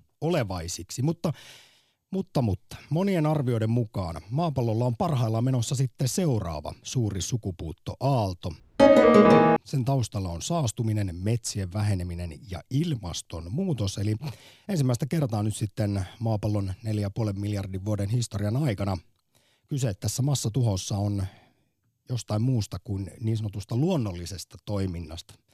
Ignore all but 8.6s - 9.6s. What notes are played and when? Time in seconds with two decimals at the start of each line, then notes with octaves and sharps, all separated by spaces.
8.80 C#4 D#4
8.96 B3
9.03 A#3
9.14 G#3
9.25 E3
9.30 D#3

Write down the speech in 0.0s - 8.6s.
olevaisiksi, mutta mutta, mutta monien arvioiden mukaan maapallolla on parhaillaan menossa sitten seuraava suuri sukupuuttoaalto.